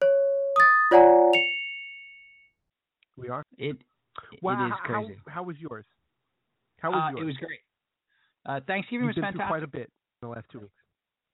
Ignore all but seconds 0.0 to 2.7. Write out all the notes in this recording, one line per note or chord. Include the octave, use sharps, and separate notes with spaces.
C#5
D#6 A6
F4 C#5 D5 F#5 G#5 A#5
C#7 F7